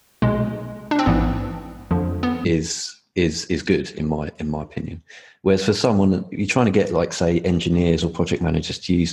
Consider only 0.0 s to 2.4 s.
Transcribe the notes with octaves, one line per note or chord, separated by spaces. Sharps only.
B1 B2 G#3
D4
C4
A1 G#2 E3 B3
F2 D3 F3
B3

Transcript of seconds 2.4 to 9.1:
is is is good in my in my opinion. Whereas for someone you're trying to get like say engineers or project managers to use